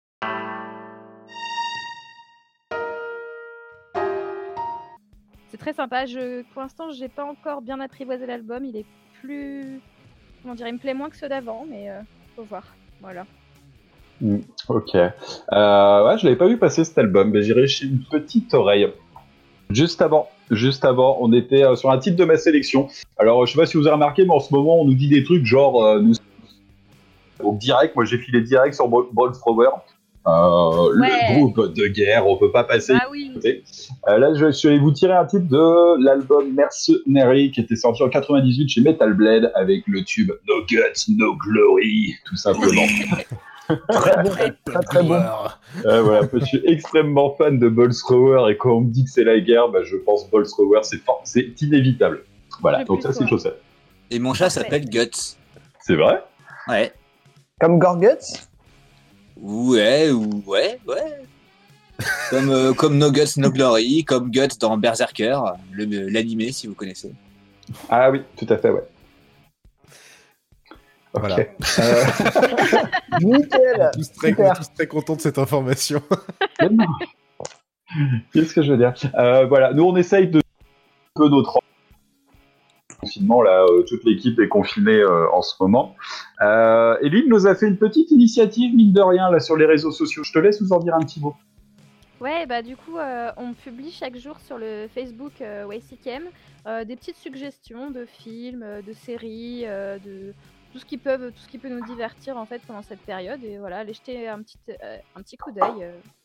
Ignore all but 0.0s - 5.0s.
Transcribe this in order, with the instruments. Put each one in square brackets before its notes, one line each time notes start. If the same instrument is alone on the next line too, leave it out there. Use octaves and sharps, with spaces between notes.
[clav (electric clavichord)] A2 G3 A3
[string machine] A#5
[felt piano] A#4 D#5
F4 G4 D#5 G#5
A#5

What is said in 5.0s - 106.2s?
C'est très sympa. Pour l'instant, j'ai pas encore bien apprivoisé l'album. Il est plus, comment dire, il me plaît moins que ceux d'avant, mais euh, faut voir. Voilà. Hmm, ok. Euh, ouais, je l'avais pas vu passer cet album, mais j'irai chez une petite oreille. Juste avant, juste avant, on était euh, sur un titre de ma sélection. Alors, je sais pas si vous avez remarqué, mais en ce moment, on nous dit des trucs genre, euh, nous, au direct, moi j'ai filé direct sur Ball Thrower. Euh, Ouais. Le groupe de guerre, on peut pas passer. Ah oui. Euh, là, je suis allé vous tirer un titre de l'album Mercenary qui était sorti en 98 chez Metal Blade avec le tube No Guts, No Glory, tout simplement. Très bon, très très bon. Euh, voilà, je suis extrêmement fan de Ball Thrower et quand on me dit que c'est la guerre, bah, je pense Ball Thrower, c'est for- c'est inévitable. Voilà, donc ça c'est chose. Et mon chat s'appelle Guts. C'est vrai? Ouais. Comme Gorguts? Ouais, ou- ouais, ouais. Comme, euh, comme No Guts, No Glory, comme Guts dans Berserker, le- l'animé si vous connaissez. Ah oui, tout à fait, ouais. Voilà. Euh, Nickel tous très, tous très contents de cette information. Qu'est-ce que je veux dire Euh, Voilà, nous on essaye de un peu notre confinement là, euh, toute l'équipe est confinée euh, en ce moment. Euh, Eline nous a fait une petite initiative mine de rien là sur les réseaux sociaux. Je te laisse nous en dire un petit mot. Ouais, bah du coup, euh, on publie chaque jour sur le Facebook euh, YCKM euh, des petites suggestions de films, de séries, euh, de tout ce qui peut, tout ce qui peut nous divertir en fait pendant cette période. Et voilà, allez jeter un petit, euh, un petit coup d'œil, euh,